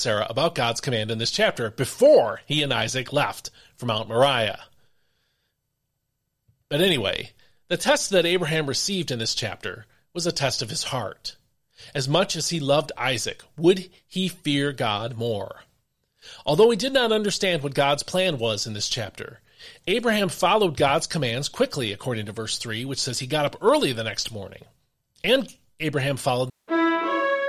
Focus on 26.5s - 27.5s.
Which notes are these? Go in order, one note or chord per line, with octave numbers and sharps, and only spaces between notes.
E4
C#5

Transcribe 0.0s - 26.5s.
Sarah about God's command in this chapter before he and Isaac left for Mount Moriah. But anyway, the test that Abraham received in this chapter was a test of his heart. As much as he loved Isaac, would he fear God more? Although he did not understand what God's plan was in this chapter, Abraham followed God's commands quickly, according to verse 3, which says he got up early the next morning. And Abraham followed